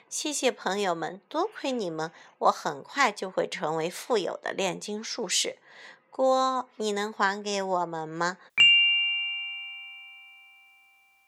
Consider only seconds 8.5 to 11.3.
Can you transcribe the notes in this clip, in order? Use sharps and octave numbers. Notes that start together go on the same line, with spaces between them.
D7 F7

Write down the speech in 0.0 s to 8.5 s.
谢谢朋友们，多亏你们，我很快就会成为富有的炼金术士。锅，你能还给我们吗？